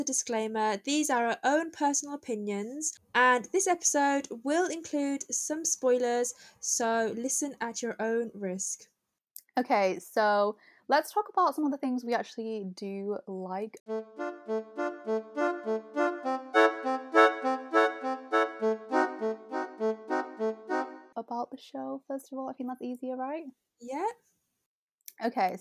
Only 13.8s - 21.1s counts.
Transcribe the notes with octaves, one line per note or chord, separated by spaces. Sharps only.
A3
D4 F4
A3
D4 F4
A3
D4 F4
A3
D4 F4
C4
E4 A4 C#5 F#5
C4
E4 A4 C#5 F#5
C4
E4 A4 C#5 F#5
C4
E4 A4 C#5 F#5
A3
C4 D#4 F#4
A3
C4 D#4 F#4
A3
C4 D#4 F#4
A3
C4 D#4 F#4